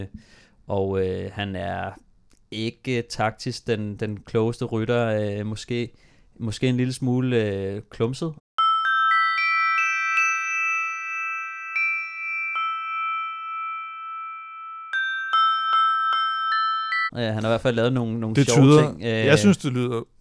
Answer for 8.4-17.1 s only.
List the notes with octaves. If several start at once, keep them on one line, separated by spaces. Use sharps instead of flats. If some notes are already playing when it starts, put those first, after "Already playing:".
E6
G6
B6
D7
E7
E7
D7
E6
G6
E6
E6
E6
A6
B6